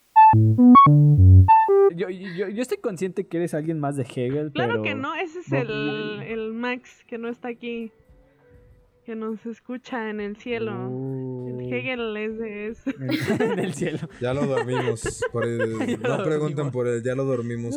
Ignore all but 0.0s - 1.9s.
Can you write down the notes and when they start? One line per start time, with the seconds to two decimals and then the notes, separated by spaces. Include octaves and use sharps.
0.16 A5
0.33 A2
0.58 B3
0.75 C#6
0.86 D3
1.18 F#2
1.48 A5
1.68 G4